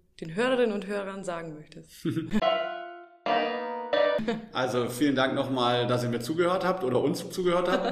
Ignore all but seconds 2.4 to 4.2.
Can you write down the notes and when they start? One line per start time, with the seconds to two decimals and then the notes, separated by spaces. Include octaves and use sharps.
2.42 F4 E5 F#5
3.26 A#3 B3 D#4
3.93 D#4 B4 D5